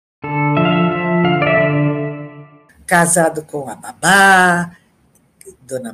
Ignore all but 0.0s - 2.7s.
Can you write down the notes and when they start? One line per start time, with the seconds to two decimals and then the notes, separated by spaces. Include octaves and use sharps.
0.24 D3 A4
0.57 F3 E5
0.65 F5
0.72 E5
0.91 F3 E5
1.24 D3 F5
1.42 D5
1.47 E5
1.57 D3